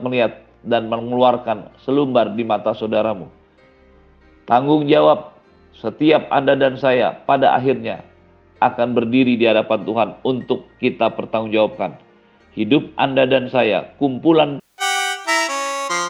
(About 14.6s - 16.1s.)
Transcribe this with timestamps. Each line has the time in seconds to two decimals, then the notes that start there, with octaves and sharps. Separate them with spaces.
14.80 G4 F#5 G5
15.27 E4 E5 A#5
15.49 C#4
15.89 F3 C6